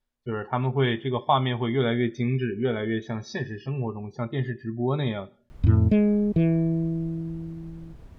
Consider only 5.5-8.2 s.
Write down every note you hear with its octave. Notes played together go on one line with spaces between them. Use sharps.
F2 A2
G#3
E3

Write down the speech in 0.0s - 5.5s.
就是他们会这个画面会越来越精致，越来越像现实生活中像电视直播那样